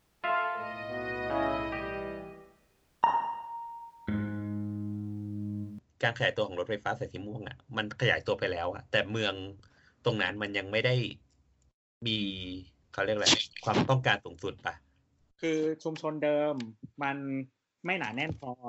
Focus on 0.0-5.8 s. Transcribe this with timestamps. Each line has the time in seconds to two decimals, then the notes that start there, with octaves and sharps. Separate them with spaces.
0.24 F4 A4 E5 F5
0.55 B1 A2 D#5
0.89 B3 F#4
1.30 C#3 E4
1.72 E3 G3 G4
3.04 A#5
4.08 G#2